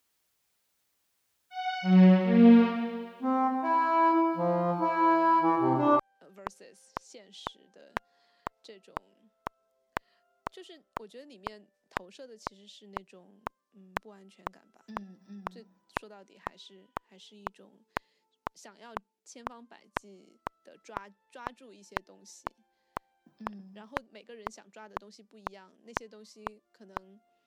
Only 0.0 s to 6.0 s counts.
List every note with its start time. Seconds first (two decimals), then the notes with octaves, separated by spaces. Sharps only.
1.49 F#5
1.82 F#3
2.23 A#3
3.22 C4
3.62 E4
4.37 F3
4.81 E4
5.41 E3
5.59 C3
5.77 D4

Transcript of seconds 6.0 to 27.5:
呃 versus 现实的 这种，就是我觉得里面投射的其实是那种嗯不安全感吧。嗯嗯，这说到底还是还是一种想要千方百计的抓抓住一些东西。嗯，然后每个人想抓的东西不一样，那些东西可能